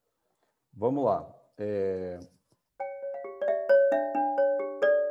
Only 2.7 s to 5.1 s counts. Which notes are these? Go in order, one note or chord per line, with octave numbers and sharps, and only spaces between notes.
C#5 G5
C#5
F5
G4
D5
G4 E5
C#5
D4 E5
D4
C#5
G4
A4 D5